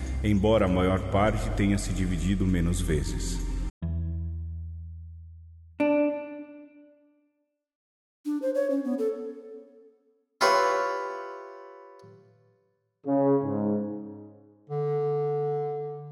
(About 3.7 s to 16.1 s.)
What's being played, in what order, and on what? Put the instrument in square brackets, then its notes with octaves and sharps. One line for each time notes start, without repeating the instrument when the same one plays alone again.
[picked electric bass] E2
[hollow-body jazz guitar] D4
[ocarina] D4
C5
C#5
C#4
B3
A4
[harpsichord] E4 F4 G4 B4 C#5
[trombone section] C#3
G#2
[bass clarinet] D3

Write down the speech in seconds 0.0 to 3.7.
embora a maior parte tenha se dividido menos vezes.